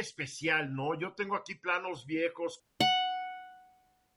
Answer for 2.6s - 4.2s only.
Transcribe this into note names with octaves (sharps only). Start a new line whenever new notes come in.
F#5